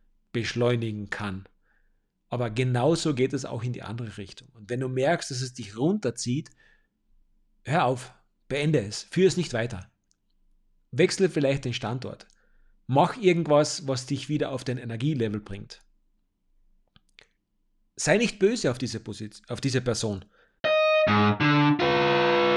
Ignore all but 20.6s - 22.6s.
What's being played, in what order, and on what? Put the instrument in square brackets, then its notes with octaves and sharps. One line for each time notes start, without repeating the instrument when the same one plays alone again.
[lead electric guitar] D#5
G#2
D3
F4 B4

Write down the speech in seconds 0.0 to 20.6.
beschleunigen kann. Aber genauso geht es auch in die andere Richtung. Und wenn du merkst, dass es dich runterzieht, hör auf, beende es, führe es nicht weiter. Wechsle vielleicht den Standort. Mach irgendwas, was dich wieder auf den Energielevel bringt. Sei nicht böse auf diese, Position, auf diese Person.